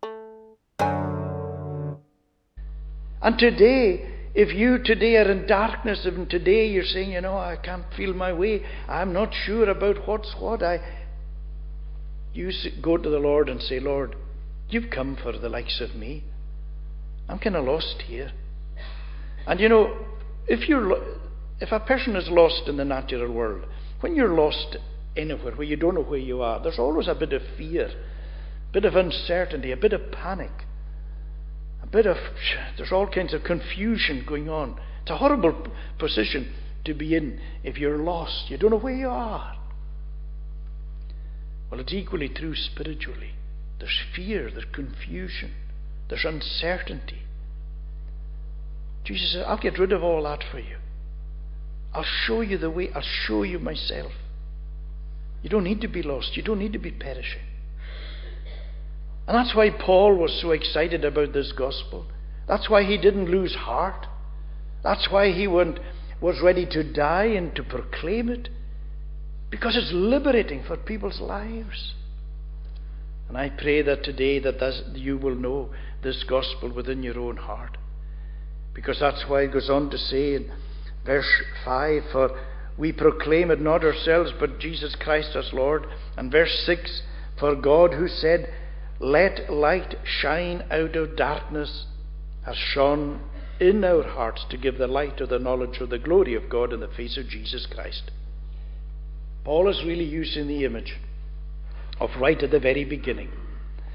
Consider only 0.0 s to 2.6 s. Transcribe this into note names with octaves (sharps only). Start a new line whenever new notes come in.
A3
F#2 D3 D4 C5 G#5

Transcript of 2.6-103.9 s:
And today, if you today are in darkness, and today you're saying, you know, I can't feel my way, I'm not sure about what's what, I, you go to the Lord and say, Lord, you've come for the likes of me. I'm kind of lost here. And you know, if you're if a person is lost in the natural world, when you're lost anywhere where you don't know where you are, there's always a bit of fear, a bit of uncertainty, a bit of panic, a bit of, there's all kinds of confusion going on. It's a horrible position to be in if you're lost. You don't know where you are. Well, it's equally true spiritually. There's fear, there's confusion, there's uncertainty. Jesus says, I'll get rid of all that for you. I'll show you the way. I'll show you myself. You don't need to be lost. You don't need to be perishing. And that's why Paul was so excited about this gospel. That's why he didn't lose heart. That's why he went, was ready to die and to proclaim it. Because it's liberating for people's lives. And I pray that today that you will know this gospel within your own heart. Because that's why it goes on to say in Verse 5 For we proclaim it not ourselves, but Jesus Christ as Lord. And verse 6 For God, who said, Let light shine out of darkness, has shone in our hearts to give the light of the knowledge of the glory of God in the face of Jesus Christ. Paul is really using the image of right at the very beginning.